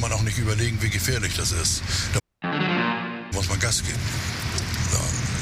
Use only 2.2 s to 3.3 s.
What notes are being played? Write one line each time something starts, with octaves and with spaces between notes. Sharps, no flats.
F2
D3
F#3
F3
A#2